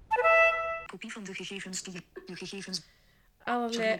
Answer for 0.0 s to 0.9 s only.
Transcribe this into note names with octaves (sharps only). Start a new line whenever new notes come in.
A5
B4
E5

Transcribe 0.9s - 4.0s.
kopie van de gegevens die je... Je gegevens... Allerlei